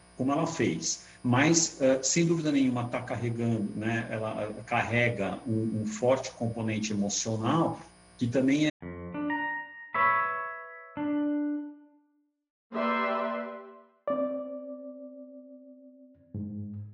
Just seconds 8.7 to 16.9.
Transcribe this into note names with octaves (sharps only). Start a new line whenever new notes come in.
F2
D4
A#5
B4 C#5 E5 B5
D4
A#3 G4 B4 D5 E5 C6
C4 D5
G#2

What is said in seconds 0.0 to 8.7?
como ela fez. Mas, uh, sem dúvida nenhuma, está carregando, né, ela carrega um, um, forte componente emocional, que também